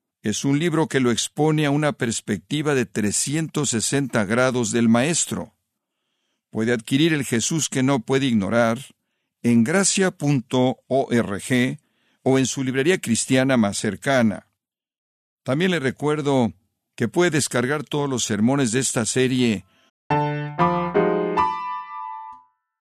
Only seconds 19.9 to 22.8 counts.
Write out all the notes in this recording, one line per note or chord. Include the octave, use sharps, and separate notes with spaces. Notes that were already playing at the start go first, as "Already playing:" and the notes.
D3 A5
D#2 F3 B5 D6
F3 G3 G#3 D#4 F#4
A5 B5 D6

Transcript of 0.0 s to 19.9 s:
Es un libro que lo expone a una perspectiva de 360 grados del Maestro. Puede adquirir el Jesús que no puede ignorar en gracia.org o en su librería cristiana más cercana. También le recuerdo que puede descargar todos los sermones de esta serie